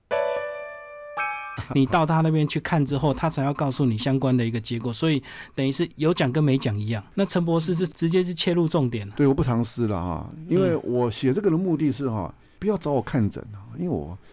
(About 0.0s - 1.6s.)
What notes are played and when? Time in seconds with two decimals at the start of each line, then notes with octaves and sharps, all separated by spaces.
0.11 B4 C#5 D5 E5 A5
0.36 D5
1.17 G#5 D6 E6 G6 C#7 D#7